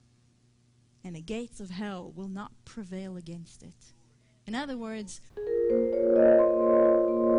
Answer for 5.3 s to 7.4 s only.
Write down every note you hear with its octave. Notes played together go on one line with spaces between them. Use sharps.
G#4
F4 A#4
A#3 C5
F4 C#5
A#3 D#5
F4 C6
A#3
F4
A#3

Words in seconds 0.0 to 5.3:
And the gates of hell will not prevail against it. In other words,